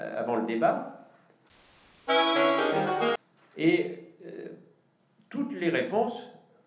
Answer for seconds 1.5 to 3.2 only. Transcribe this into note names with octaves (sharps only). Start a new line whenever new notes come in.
C#4 E4 B4
D3 C#4 E4
C4 D4 D#4 G4 G#4 A#4
D#3 F3 G3
F#4
G#3 A#3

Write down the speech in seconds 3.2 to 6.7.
Et toutes les réponses